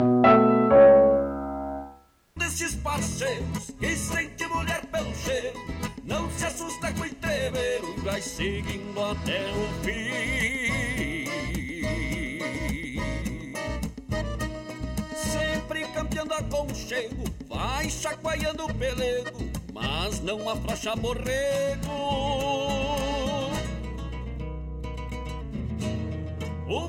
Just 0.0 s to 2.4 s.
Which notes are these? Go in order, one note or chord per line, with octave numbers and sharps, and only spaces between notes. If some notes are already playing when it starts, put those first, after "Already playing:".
Already playing: B2
A3 E5 E6
C#2 C#5